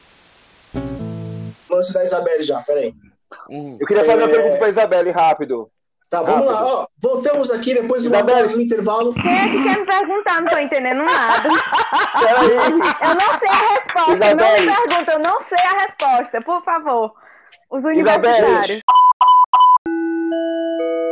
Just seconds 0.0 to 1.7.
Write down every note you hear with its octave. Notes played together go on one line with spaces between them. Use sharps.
A#1 C3 C#4
A2 E3 A3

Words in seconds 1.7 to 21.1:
lance da Isabelle já, peraí. Hum. Eu queria fazer uma É. pergunta pra Isabelle, rápido. Tá, vamos Rápido. lá, ó. Voltamos aqui depois do Isabelle. do intervalo. Quem é que quer me perguntar? Não tô entendendo nada. Peraí. Eu não sei a resposta. Não Isabelle. me pergunta, eu não sei a resposta. Por favor. Os Isabelle. universitários.